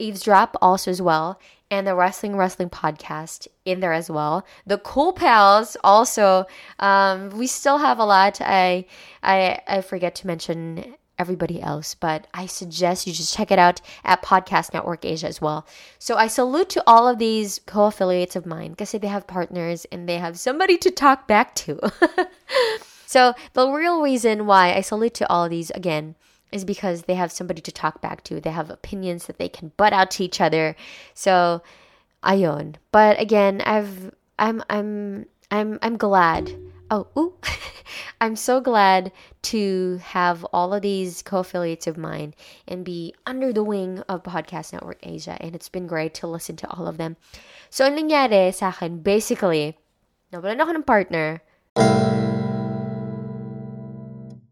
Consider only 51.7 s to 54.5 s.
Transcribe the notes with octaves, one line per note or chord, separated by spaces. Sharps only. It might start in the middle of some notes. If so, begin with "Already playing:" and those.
C2 A2 F5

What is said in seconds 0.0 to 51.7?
Eavesdrop also as well, and the Wrestling Wrestling podcast in there as well. The Cool Pals also. Um, we still have a lot. I I I forget to mention everybody else, but I suggest you just check it out at Podcast Network Asia as well. So I salute to all of these co-affiliates of mine because they have partners and they have somebody to talk back to. so the real reason why I salute to all of these again is because they have somebody to talk back to. They have opinions that they can butt out to each other. So, ayon. But again, I've I'm I'm I'm I'm glad. Oh, ooh. I'm so glad to have all of these co-affiliates of mine and be under the wing of Podcast Network Asia and it's been great to listen to all of them. So, ang nangyari sa akin, basically, nawalan ako ng partner